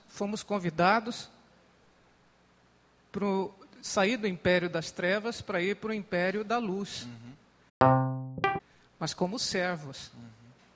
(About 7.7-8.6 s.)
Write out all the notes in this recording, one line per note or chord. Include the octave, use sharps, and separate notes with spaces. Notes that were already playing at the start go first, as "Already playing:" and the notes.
C3
G4